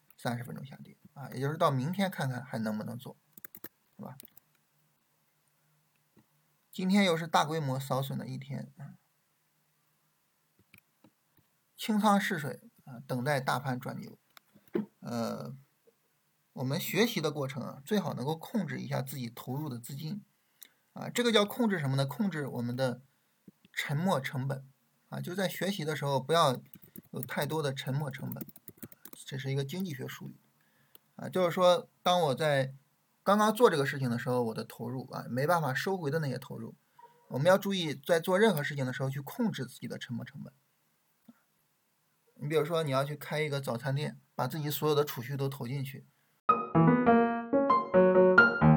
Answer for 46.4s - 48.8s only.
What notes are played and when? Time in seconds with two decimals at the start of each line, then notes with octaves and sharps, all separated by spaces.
46.49 D#6
46.75 E3
46.87 B3
47.06 A#3
47.53 C#4
47.70 C6
47.94 F#3
48.15 F#3
48.38 F6
48.61 D#2